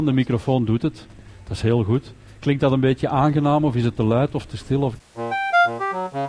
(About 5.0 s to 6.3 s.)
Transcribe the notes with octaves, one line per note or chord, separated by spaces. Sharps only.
A#2
G5
F5
A#2
G4
F#3
C#3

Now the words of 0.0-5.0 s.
De microfoon doet het. Dat is heel goed. Klinkt dat een beetje aangenaam of is het te luid of te stil of ik